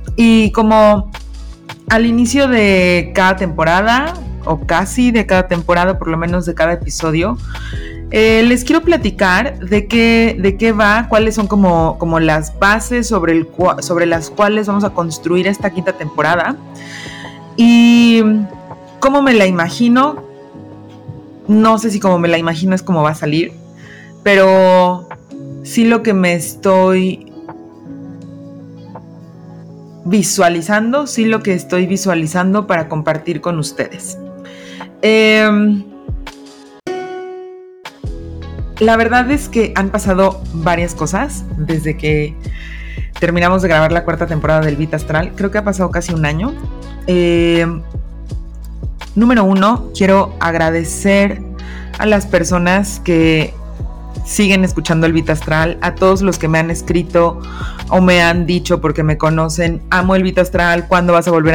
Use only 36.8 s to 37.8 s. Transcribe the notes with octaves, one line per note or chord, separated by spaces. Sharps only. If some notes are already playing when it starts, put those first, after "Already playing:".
F#4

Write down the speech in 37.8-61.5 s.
la verdad es que han pasado varias cosas desde que terminamos de grabar la cuarta temporada del Vita Astral. Creo que ha pasado casi un año. Eh, número uno, quiero agradecer a las personas que siguen escuchando el Vita Astral, a todos los que me han escrito o me han dicho porque me conocen, amo el Vita Astral, ¿cuándo vas a volver